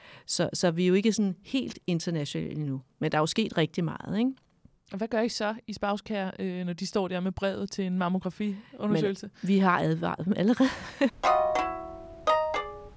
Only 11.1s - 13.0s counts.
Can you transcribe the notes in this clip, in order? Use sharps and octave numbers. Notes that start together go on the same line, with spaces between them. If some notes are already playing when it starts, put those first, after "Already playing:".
G3 F4 F#4 D#5
F#3 E4
D#5 A#5
G#4 D5